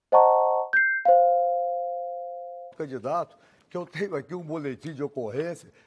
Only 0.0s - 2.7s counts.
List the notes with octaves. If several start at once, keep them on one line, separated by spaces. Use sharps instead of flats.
C5 D#5 F#5 A5 A#5 C#6
G6 C7
C5 F5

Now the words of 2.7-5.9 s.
candidato que eu tenho aqui um boletim de ocorrência